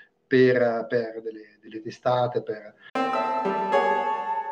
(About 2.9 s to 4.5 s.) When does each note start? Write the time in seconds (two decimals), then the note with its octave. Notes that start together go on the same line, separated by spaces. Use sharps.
2.95 C4
3.13 E5 A5 E6
3.45 G3
3.72 G#4 C#5 F#5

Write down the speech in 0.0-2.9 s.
per, per delle, delle, testate, per,